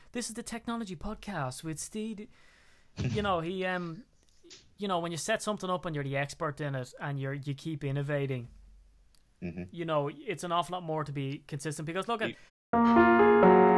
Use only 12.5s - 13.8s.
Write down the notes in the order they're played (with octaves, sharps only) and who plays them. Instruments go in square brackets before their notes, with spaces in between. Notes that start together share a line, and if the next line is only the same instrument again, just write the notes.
[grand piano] A#3
F4
G#4
F#3